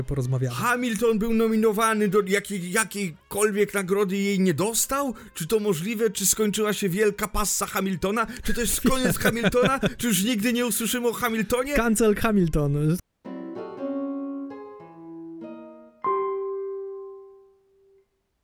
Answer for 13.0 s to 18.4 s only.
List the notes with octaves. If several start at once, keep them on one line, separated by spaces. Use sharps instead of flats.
F#3 G3 C4 E4
F#4 G4 A4 D#5 F5
C4 C#4 F#4
G#4 C5 G#5
E3
A#3 D#5
G4 C6